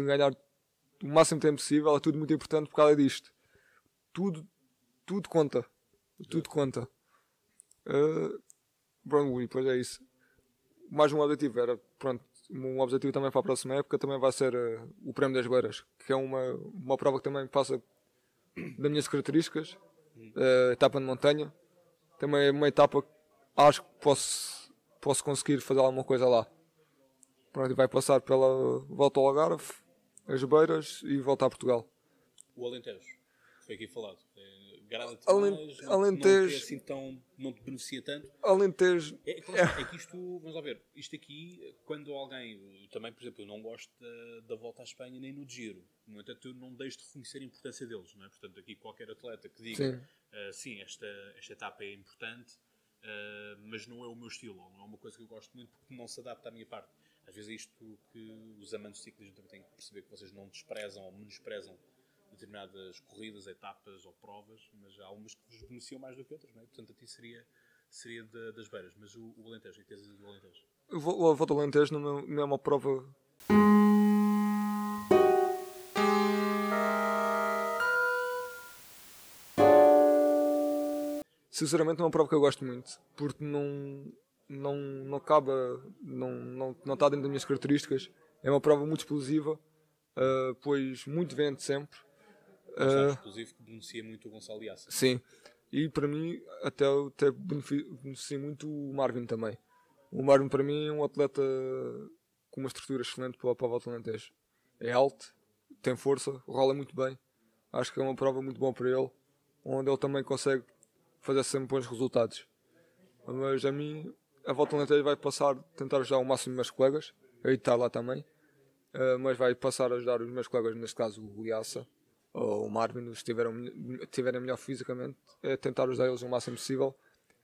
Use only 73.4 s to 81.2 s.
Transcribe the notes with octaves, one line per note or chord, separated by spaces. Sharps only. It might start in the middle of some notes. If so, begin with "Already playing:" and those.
G#3
F#4 G4 D#5
G#3 G4
A#4 D#5 E5
B4 F6
D4 F4 F#4 G#4 A4 C#5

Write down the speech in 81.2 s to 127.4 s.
sinceramente, não é uma prova que eu gosto muito, porque não, não, não cabe, não, não, não está dentro das minhas características. É uma prova muito explosiva uh, pois muito vento sempre. Uh, exclusivo que beneficia muito o Gonçalo Iassa. Sim, e para mim até, até beneficia muito o Marvin também. O Marvin para mim é um atleta com uma estrutura excelente para, para a volta Alentejo. É alto, tem força, rola muito bem. Acho que é uma prova muito boa para ele, onde ele também consegue fazer sempre bons resultados. Mas a mim, a volta Alentejo vai passar, tentar ajudar o máximo meus colegas, a estar lá também, uh, mas vai passar a ajudar os meus colegas, neste caso o Iassa ou o Marvin, se estiverem, estiverem melhor fisicamente, é tentar ajudar eles o máximo possível.